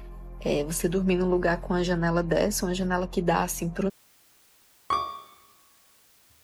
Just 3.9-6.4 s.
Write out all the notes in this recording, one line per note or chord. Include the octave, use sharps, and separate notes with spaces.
C#6 D6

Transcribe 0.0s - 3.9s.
é, você dormir num lugar com uma janela dessa, uma janela que dá assim pro